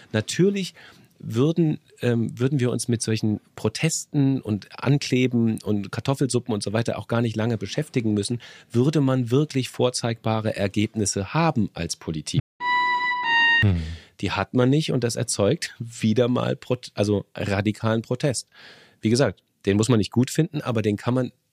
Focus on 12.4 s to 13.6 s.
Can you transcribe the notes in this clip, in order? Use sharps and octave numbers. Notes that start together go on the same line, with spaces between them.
B5
A#5